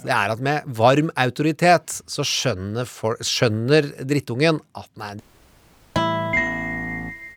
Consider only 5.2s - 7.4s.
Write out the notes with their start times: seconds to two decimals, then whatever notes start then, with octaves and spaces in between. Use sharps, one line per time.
5.96 A2 E3 G3 E4
6.33 A1 B3 A#6 C7